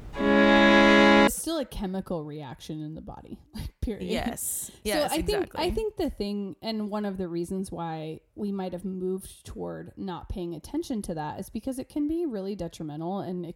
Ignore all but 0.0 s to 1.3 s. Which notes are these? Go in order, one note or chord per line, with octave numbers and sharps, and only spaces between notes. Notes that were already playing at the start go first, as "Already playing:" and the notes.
G#3 C#4 E4 G#4